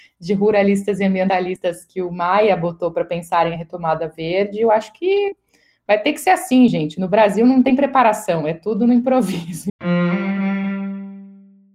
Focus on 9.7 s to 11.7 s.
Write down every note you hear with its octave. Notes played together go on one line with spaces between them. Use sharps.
F3
G3
G3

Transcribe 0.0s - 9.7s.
de ruralistas e ambientalistas que o Maia botou para pensar em retomada verde. Eu acho que vai ter que ser assim, gente. No Brasil não tem preparação, é tudo no improviso.